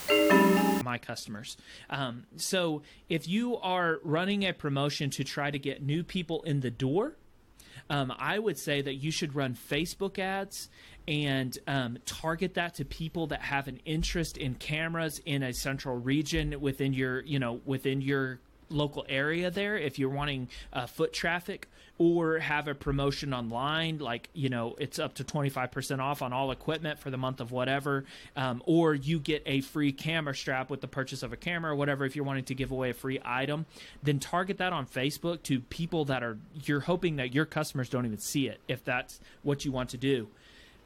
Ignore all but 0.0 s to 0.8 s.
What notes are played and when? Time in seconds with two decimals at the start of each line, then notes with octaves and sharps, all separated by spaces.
0.08 D#4 G#4 D5
0.30 F#3 G#3 C4 C#4 G4 B5
0.57 G#5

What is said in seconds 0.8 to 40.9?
my customers. Um, so if you are running a promotion to try to get new people in the door, um, I would say that you should run Facebook ads and um, target that to people that have an interest in cameras in a central region within your, you know, within your local area there if you're wanting uh, foot traffic or have a promotion online like you know it's up to 25% off on all equipment for the month of whatever um, or you get a free camera strap with the purchase of a camera or whatever if you're wanting to give away a free item then target that on facebook to people that are you're hoping that your customers don't even see it if that's what you want to do